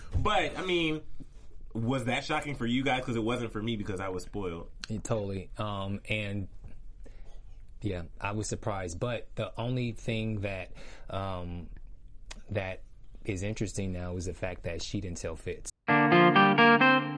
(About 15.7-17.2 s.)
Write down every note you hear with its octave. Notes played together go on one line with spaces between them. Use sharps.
D3 A#3 D4
F3 F4
G3 G4
A#3 A#4
C4 C5